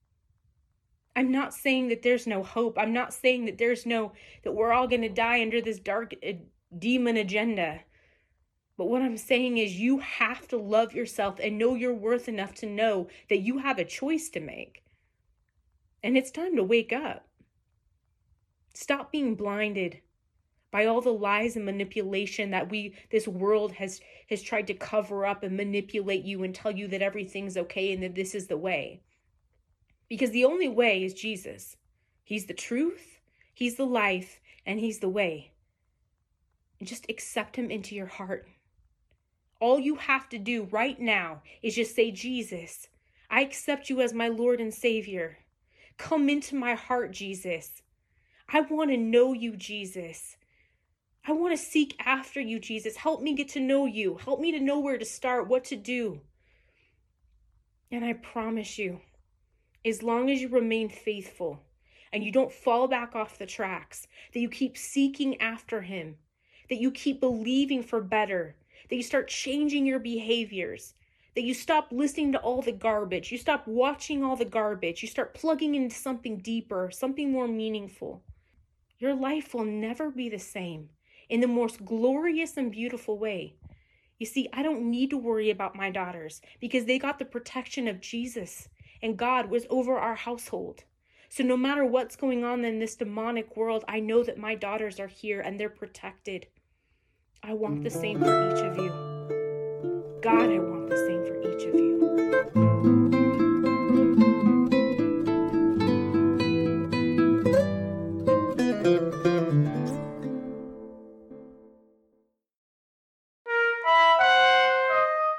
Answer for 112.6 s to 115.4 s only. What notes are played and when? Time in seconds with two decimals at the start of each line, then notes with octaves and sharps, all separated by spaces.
113.48 A#4
113.86 E5 B5
114.19 C5 F#5
114.90 D#5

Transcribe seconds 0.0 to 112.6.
I'm not saying that there's no hope. I'm not saying that there's no, that we're all going to die under this dark uh, demon agenda. But what I'm saying is, you have to love yourself and know your worth enough to know that you have a choice to make. And it's time to wake up. Stop being blinded by all the lies and manipulation that we this world has has tried to cover up and manipulate you and tell you that everything's okay and that this is the way. Because the only way is Jesus. He's the truth he's the life and he's the way. And just accept him into your heart. All you have to do right now is just say Jesus I accept you as my Lord and Savior. Come into my heart Jesus. I want to know you Jesus I want to seek after you, Jesus. Help me get to know you. Help me to know where to start, what to do. And I promise you, as long as you remain faithful and you don't fall back off the tracks, that you keep seeking after Him, that you keep believing for better, that you start changing your behaviors, that you stop listening to all the garbage, you stop watching all the garbage, you start plugging into something deeper, something more meaningful. Your life will never be the same in the most glorious and beautiful way. You see, I don't need to worry about my daughters because they got the protection of Jesus and God was over our household. So, no matter what's going on in this demonic world, I know that my daughters are here and they're protected. I want the same for each of you. God, I want the same for each of you.